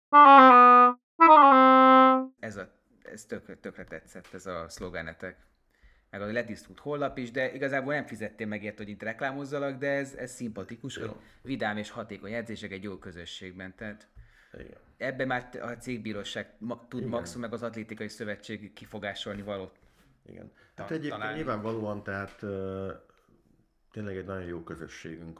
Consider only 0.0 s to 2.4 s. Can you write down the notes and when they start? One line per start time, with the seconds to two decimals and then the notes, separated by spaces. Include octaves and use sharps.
0.14 D4
0.26 C#4
0.38 C4
0.50 B3
1.21 E4
1.28 D#4
1.36 D4
1.43 C#4
1.51 C4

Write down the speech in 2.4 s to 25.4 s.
ez, a, ez tök, tökre tetszett, ez a szlogenetek. Meg a letisztult hollap is, de igazából nem fizettél meg érte, hogy itt reklámozzalak, de ez, ez szimpatikus, hogy vidám és hatékony edzések egy jó közösségben. Tehát Igen. ebbe már a cégbíróság ma, tud maximum meg az atlétikai szövetség kifogásolni valót. Igen. Ta- Hát egyébként találni. nyilvánvalóan, tehát tényleg egy nagyon jó közösségünk